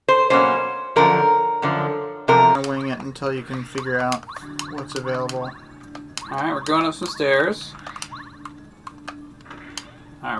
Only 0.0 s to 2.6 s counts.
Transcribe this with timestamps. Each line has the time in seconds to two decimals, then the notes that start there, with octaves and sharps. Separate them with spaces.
0.08 C5
0.30 B2 F#3 A#3 C#4 C5
0.96 F#2 D3 F3 A#4
1.62 F#2 D3 F3
2.28 E2 C3 F3 A#4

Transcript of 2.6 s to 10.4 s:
of wing it until you can figure out what's available. Alright, we're going up some stairs. Alright,